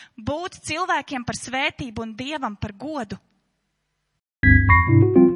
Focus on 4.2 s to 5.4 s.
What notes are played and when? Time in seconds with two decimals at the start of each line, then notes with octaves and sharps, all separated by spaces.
4.43 G1 D2 G2 C4 G#6 B6
4.69 F2 B5 C#6 A#6 C7
4.87 G#2 C3 D4 E4
5.02 F#4
5.16 F3 G3 C4 F4